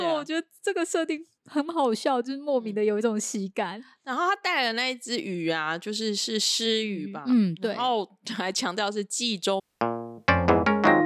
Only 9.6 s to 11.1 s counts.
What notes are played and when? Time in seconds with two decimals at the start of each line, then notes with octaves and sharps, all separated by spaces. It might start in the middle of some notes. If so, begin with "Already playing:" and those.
9.81 A#2
10.28 F2 C#4 C5 D5
10.48 E2 G#2 E3
10.66 G#3 C#4 A#4
10.84 D#3 F#3 G#3 C4 F4 A#6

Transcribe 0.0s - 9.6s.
没错，我觉得这个设定很好笑，就是莫名的有一种喜感。然后他带的那一只鱼啊，就是是狮鱼吧？嗯，对。然后还强调是冀州。